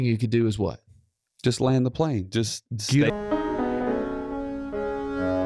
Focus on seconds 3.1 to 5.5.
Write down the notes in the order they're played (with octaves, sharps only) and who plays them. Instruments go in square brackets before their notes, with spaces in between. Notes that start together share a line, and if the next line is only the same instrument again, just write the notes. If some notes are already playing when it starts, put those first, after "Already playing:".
Already playing: [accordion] G#3
[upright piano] D#4
[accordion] B2
[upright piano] B3
B3
[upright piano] A3 [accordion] C#4
[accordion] C#4
[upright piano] G#3 [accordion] C#4
[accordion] F#2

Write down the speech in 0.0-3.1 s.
you could do is what? Just land the plane. Just stay